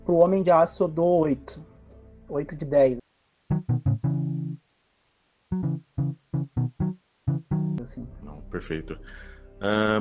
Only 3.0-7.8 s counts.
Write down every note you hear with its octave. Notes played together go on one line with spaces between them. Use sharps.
D#3 F#3
B2 D#3
A2 C#3
C#3 E3
F#3
C#3 E3
C#3 E3
C#3 E3
B2 D#3
D#3 F#3
C#3 E3
D#3 F#3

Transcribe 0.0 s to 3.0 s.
pro Homem de Aço eu dou 8. 8 de 10,